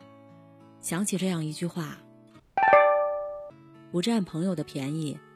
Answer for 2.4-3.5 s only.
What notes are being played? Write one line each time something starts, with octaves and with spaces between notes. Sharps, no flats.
G5
A5
G5
D5